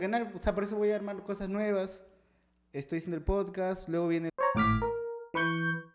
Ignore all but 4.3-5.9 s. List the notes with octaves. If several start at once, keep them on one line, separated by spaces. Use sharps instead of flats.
C5 C#5 A#5
G#1 A2 D6 F6 B6
A#4
E3 B4 C#6 G6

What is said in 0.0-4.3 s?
canal, o sea, por eso voy a armar cosas nuevas. Estoy haciendo el podcast, luego viene